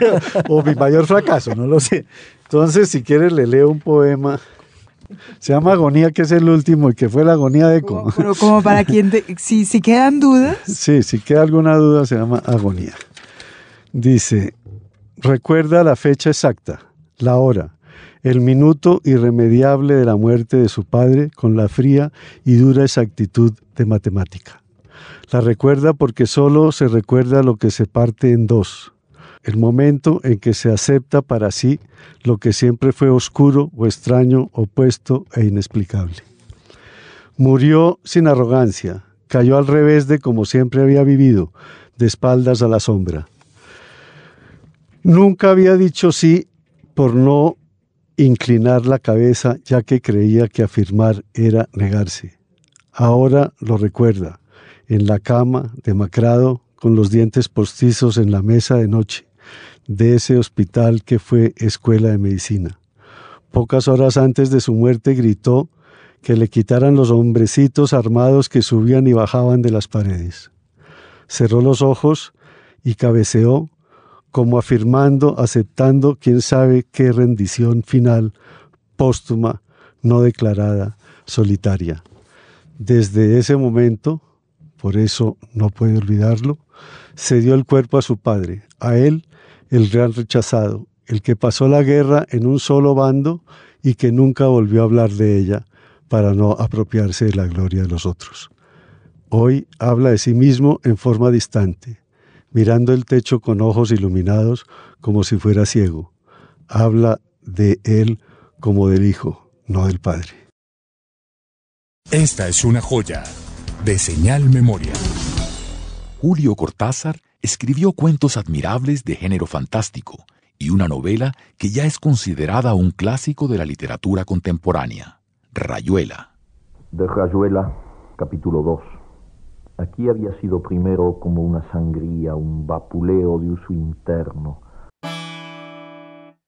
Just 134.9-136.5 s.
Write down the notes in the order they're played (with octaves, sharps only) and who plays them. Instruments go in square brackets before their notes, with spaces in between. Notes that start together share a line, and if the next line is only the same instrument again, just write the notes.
[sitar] E3 D4 E4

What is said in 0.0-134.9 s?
o mi mayor fracaso, no lo sé. Entonces, si quieres, le leo un poema. Se llama Agonía, que es el último y que fue la agonía de Eco. Como- Pero como para quien, te- si, si quedan dudas, Sí, si queda alguna duda, se llama agonía. Dice, recuerda la fecha exacta, la hora, el minuto irremediable de la muerte de su padre con la fría y dura exactitud de matemática. La recuerda porque solo se recuerda lo que se parte en dos, el momento en que se acepta para sí lo que siempre fue oscuro o extraño, opuesto e inexplicable. Murió sin arrogancia, cayó al revés de como siempre había vivido, de espaldas a la sombra. Nunca había dicho sí por no inclinar la cabeza ya que creía que afirmar era negarse. Ahora lo recuerda, en la cama, demacrado, con los dientes postizos en la mesa de noche, de ese hospital que fue escuela de medicina. Pocas horas antes de su muerte gritó que le quitaran los hombrecitos armados que subían y bajaban de las paredes. Cerró los ojos y cabeceó como afirmando, aceptando quién sabe qué rendición final, póstuma, no declarada, solitaria. Desde ese momento, por eso no puede olvidarlo, se dio el cuerpo a su padre, a él, el real rechazado, el que pasó la guerra en un solo bando y que nunca volvió a hablar de ella para no apropiarse de la gloria de los otros. Hoy habla de sí mismo en forma distante, mirando el techo con ojos iluminados como si fuera ciego. Habla de él como del Hijo, no del Padre. Esta es una joya de señal memoria. Julio Cortázar escribió cuentos admirables de género fantástico y una novela que ya es considerada un clásico de la literatura contemporánea, Rayuela. De Rayuela, capítulo 2. Aquí había sido primero como una sangría, un vapuleo de uso interno,